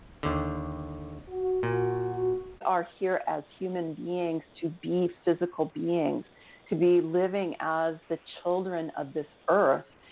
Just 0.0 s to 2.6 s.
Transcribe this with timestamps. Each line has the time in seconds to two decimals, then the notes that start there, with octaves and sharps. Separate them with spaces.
0.23 D#2 D3
1.29 F#4
1.63 A#2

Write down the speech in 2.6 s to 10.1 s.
are here as human beings to be physical beings to be living as the children of this earth